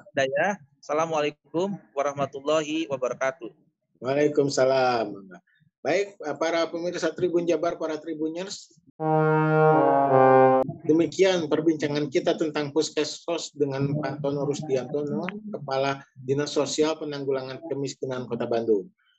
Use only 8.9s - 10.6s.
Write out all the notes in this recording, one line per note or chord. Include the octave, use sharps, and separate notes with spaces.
D#3
C#3
C3